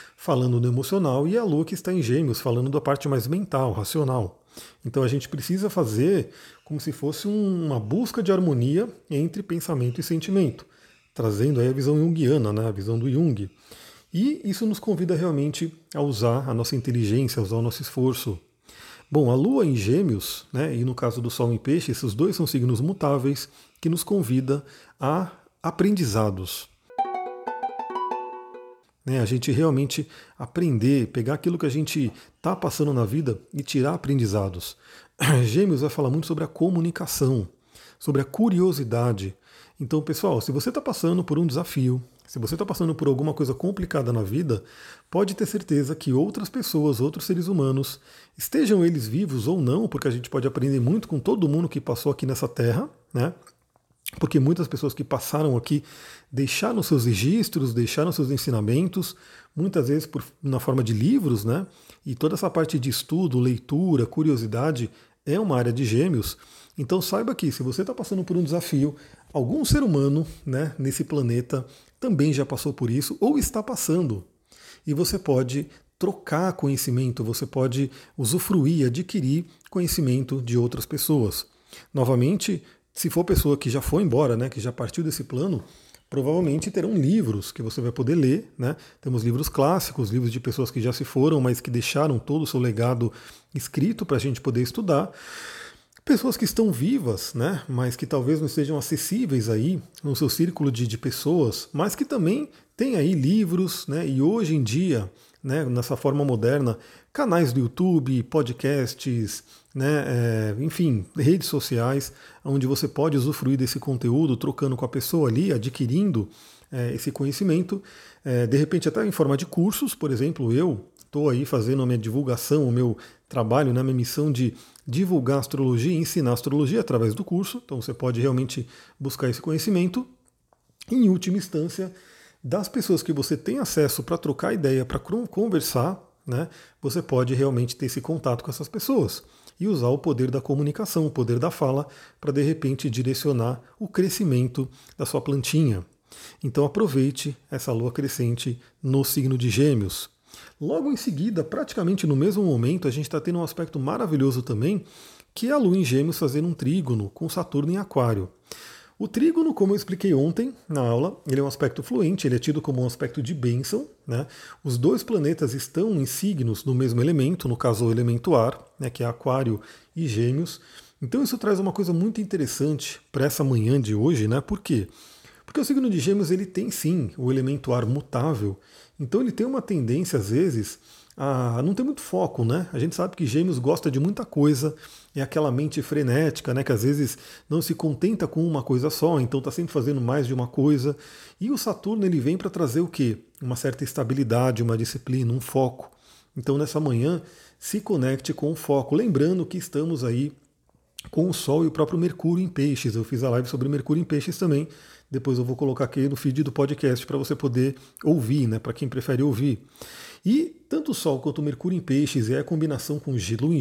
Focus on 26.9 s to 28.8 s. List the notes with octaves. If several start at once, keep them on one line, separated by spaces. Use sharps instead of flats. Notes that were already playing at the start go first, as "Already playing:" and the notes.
Already playing: B4
G5
F#4
F#5
B4
B4 A5
G5
B4
A5
F#4
B5
B4 A5
F#4
B4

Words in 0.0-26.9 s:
falando no emocional, e a Lua que está em gêmeos, falando da parte mais mental, racional. Então a gente precisa fazer como se fosse uma busca de harmonia entre pensamento e sentimento, trazendo aí a visão junguiana, né, a visão do Jung. E isso nos convida realmente a usar a nossa inteligência, a usar o nosso esforço. Bom, a Lua em Gêmeos, né, e no caso do Sol em Peixe, esses dois são signos mutáveis que nos convida a aprendizados.